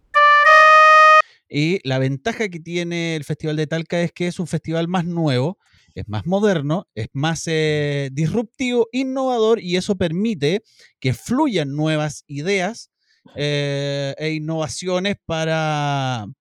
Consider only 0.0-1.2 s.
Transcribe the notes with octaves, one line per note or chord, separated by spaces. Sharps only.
D5
D#5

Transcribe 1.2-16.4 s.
y la ventaja que tiene el Festival de Talca es que es un festival más nuevo, es más moderno, es más eh, disruptivo, innovador y eso permite que fluyan nuevas ideas eh, e innovaciones para,